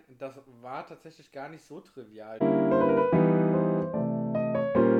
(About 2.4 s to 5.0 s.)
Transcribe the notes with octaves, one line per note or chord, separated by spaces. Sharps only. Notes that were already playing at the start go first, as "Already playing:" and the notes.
Already playing: D3 G3 A#3 C#4 E4 A#4
C5
B4
A#4
B4
E3 G3 B3 D#4
C5
C3 E3 A3 D5
D#5
C#5
A#2 G3 A#3 C#4 F4 C5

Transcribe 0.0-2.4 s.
Das war tatsächlich gar nicht so trivial.